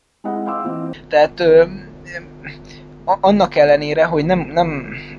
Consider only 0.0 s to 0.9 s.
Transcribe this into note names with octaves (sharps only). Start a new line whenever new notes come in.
G#3 C4 E4 D#5 F#5
D#5 F5 G5 C6 D6 E6
E3 C4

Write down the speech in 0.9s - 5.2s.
Tehát ö, annak ellenére, hogy nem, nem